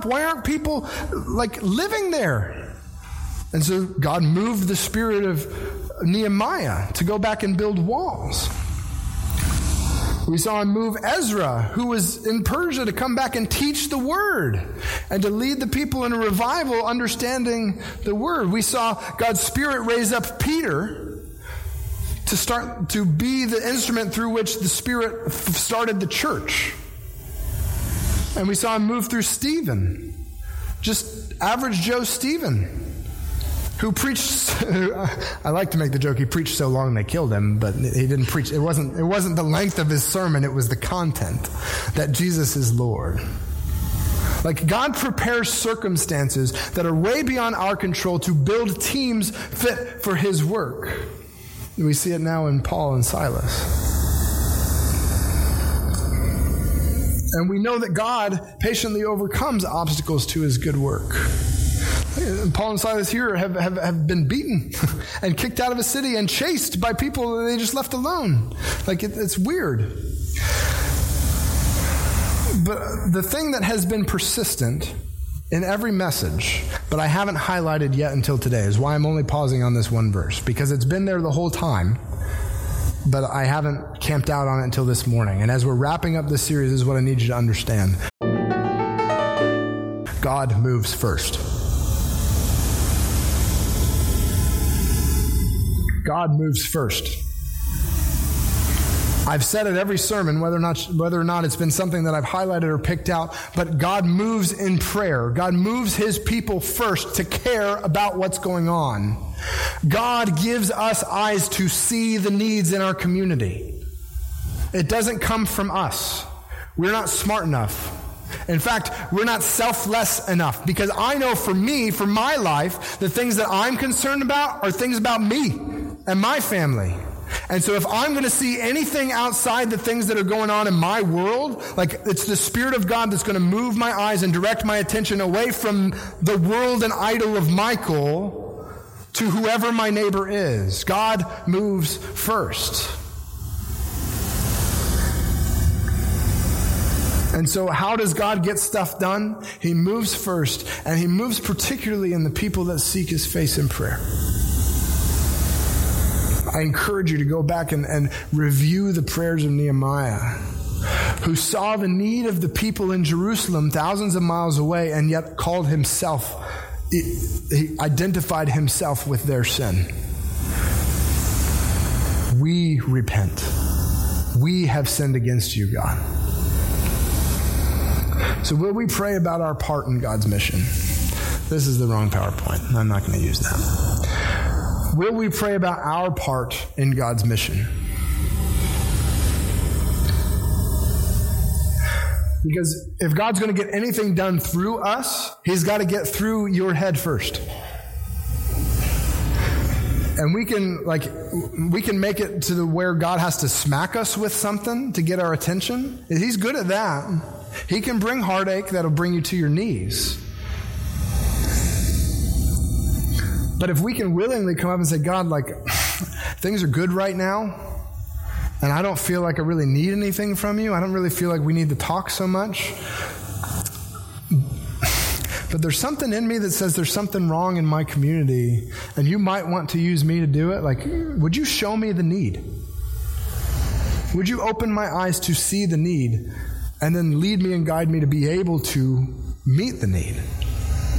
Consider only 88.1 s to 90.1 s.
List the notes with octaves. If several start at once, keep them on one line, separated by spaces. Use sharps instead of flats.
A#1 A2 F#3 A#3 D5
G4
F#4
G4
A4
A4
D#5
D5
A2 A3 D4 F#4 D5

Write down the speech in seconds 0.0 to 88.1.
Why aren't people like living there? And so God moved the spirit of Nehemiah to go back and build walls. We saw him move Ezra, who was in Persia, to come back and teach the word and to lead the people in a revival understanding the word. We saw God's Spirit raise up Peter to start to be the instrument through which the Spirit started the church. And we saw him move through Stephen, just average Joe Stephen who preached I like to make the joke he preached so long they killed him but he didn't preach it wasn't it wasn't the length of his sermon it was the content that Jesus is Lord. Like God prepares circumstances that are way beyond our control to build teams fit for his work. We see it now in Paul and Silas. And we know that God patiently overcomes obstacles to his good work Paul and Silas here have, have, have been beaten and kicked out of a city and chased by people they just left alone. Like, it, it's weird. But the thing that has been persistent in every message, but I haven't highlighted yet until today, is why I'm only pausing on this one verse, because it's been there the whole time, but I haven't camped out on it until this morning. And as we're wrapping up this series, this is what I need you to understand